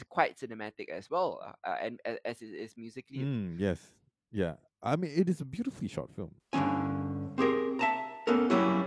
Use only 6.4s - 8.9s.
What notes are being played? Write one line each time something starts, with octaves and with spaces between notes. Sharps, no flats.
G2 D3 E3 C#4 G#5
C4 G4 G#4 A#4
E5 A5 A#5
B3 C#4 A4 A#4
F#3 G3 A#3 C#4 E4 F#4